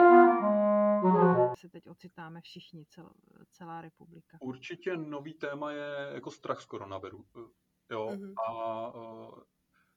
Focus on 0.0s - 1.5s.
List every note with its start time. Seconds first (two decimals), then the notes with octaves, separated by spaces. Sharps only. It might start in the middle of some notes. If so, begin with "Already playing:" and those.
Already playing: F4
0.09 B3
0.25 A#3
0.41 G#3
1.02 F#3 F#4
1.12 F3 G#4
1.22 F#4
1.33 B2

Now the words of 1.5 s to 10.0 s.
se teď ocitáme všichni, cel, celá republika. Určitě nový téma je jako strach z koronaviru. Jo, uh-huh. a uh,